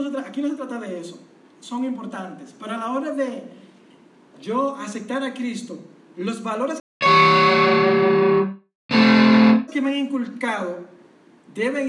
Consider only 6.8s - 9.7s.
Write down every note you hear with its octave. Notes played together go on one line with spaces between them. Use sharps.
G3 C#5
A3 C4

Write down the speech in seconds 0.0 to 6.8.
no se aquí no se trata de eso. Son importantes. Pero a la hora de yo aceptar a Cristo, los valores